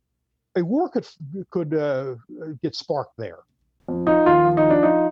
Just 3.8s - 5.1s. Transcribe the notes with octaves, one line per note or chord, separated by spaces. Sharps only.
F2
F3 D#4
D#2 F4
F3
D#4
F3
D4
F3 D#4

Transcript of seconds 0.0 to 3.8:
a war could could uh, get sparked there.